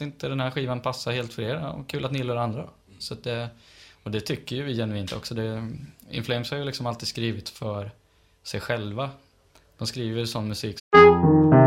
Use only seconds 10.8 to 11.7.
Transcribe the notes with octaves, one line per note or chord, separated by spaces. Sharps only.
F2 G#4
D#3
C3